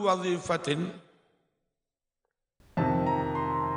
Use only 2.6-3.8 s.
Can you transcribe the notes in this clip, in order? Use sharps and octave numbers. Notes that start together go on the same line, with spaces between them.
F2 C3 D#3 A5
A#5
C6